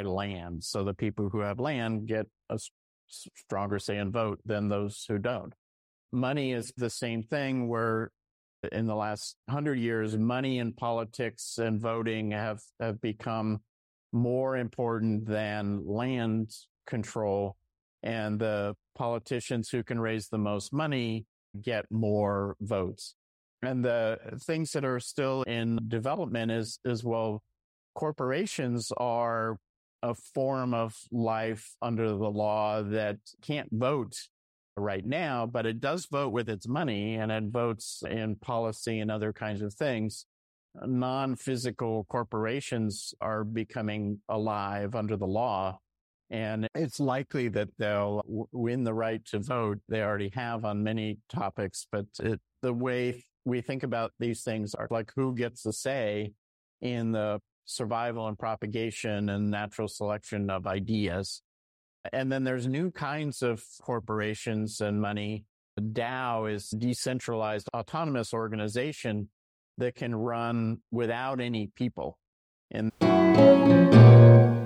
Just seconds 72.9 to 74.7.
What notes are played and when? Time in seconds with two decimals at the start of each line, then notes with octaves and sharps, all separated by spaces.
73.01 F#2 E4 F#4
73.34 F#3 C#4
73.65 F3 C#4
73.92 A#2 G#3 G4 B4 C#5 F#5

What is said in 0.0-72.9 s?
land. So the people who have land get a stronger say and vote than those who don't. Money is the same thing where in the last hundred years, money and politics and voting have, have become more important than land control and the politicians who can raise the most money get more votes. And the things that are still in development is, is well, corporations are a form of life under the law that can't vote right now, but it does vote with its money and it votes in policy and other kinds of things. Non physical corporations are becoming alive under the law and it's likely that they'll win the right to vote. They already have on many topics, but it, the way we think about these things are like who gets a say in the survival and propagation and natural selection of ideas. And then there's new kinds of corporations and money. DAO is decentralized autonomous organization that can run without any people in